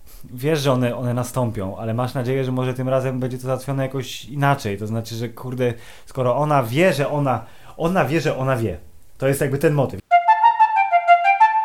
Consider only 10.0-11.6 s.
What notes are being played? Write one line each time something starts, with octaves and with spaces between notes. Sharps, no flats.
F5
A5
A#5
A5
G5
F5
F5
G5
A5